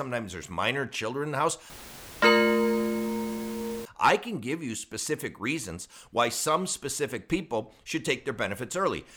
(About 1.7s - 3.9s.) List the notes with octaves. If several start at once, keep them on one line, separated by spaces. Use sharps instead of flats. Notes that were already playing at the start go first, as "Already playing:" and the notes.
A3 F4 A#4 A#5